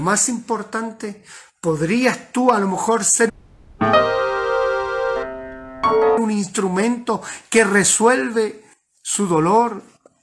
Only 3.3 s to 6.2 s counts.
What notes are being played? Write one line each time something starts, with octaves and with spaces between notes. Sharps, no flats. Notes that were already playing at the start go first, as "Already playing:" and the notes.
A2 G#4 G5
G4 A#4 C5 D#5
C3
D3 A3 A#4 C#6
F3 B3 C#4 D#5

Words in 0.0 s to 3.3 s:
más importante, ¿podrías tú a lo mejor ser